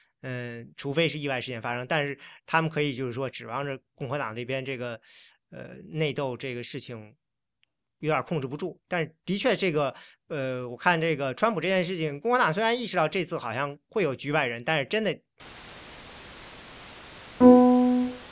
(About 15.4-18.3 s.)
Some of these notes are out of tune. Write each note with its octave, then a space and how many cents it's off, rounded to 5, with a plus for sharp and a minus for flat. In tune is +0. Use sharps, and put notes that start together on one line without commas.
B3 +15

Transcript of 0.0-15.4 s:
嗯，除非是意外事件发生。但是他们可以就是说指望着共和党那边这个呃内斗这个事情有点控制不住。但是的确这个呃，我看这个川普这件事情，共和党虽然意识到这次好像会有局外人，但是真的